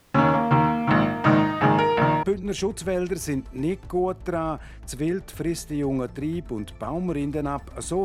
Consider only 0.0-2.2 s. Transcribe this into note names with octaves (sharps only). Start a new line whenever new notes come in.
D#2 D#3 C#4
A#3
D#2 D#3 A#3
A#1 G#2 D#3
A#1 G#2 D#3 D#4
A#1 G#2 D#3 G#4
A#4
A#1 D#3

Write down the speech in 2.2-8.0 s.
Bündner Schutzwälder sind nicht gut dran. Das Wild frisst die jungen Trieb- und Baumrinden ab so